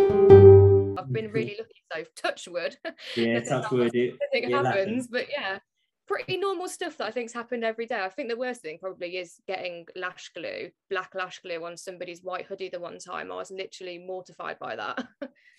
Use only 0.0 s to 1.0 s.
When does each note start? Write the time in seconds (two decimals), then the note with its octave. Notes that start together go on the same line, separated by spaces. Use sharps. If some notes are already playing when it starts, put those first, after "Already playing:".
Already playing: G4
0.10 G#3
0.29 G2 G4